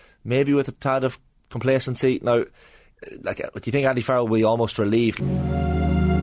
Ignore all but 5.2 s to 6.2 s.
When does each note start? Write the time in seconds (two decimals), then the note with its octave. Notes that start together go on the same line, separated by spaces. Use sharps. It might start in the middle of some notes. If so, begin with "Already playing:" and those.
Already playing: D#2 C#3 F#3
5.34 F5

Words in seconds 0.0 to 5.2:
maybe with a tad of complacency. Now, like, do you think Andy Farrell will be almost relieved?